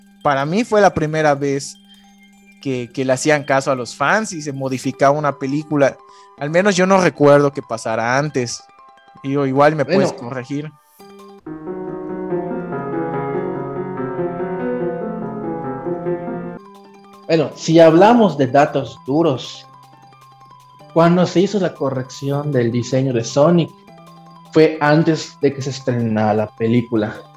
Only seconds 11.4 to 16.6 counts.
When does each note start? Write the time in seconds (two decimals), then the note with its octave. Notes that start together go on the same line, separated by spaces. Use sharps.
11.46 D#3
11.67 F#3
11.87 D#3
12.09 F#3
12.30 F3
12.51 A#3
12.72 C#3
12.92 E3
13.14 C#3
13.34 F#3
13.55 C#3
13.76 F#3
13.97 C3
14.18 F3
14.39 F#3
14.60 B3
14.80 F3
15.01 A3
15.22 C#3
15.43 E3
15.64 C3
15.85 F3
16.06 F3
16.27 A#3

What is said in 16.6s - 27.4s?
Bueno, si hablamos de datos duros, cuando se hizo la corrección del diseño de Sonic, fue antes de que se estrenara la película.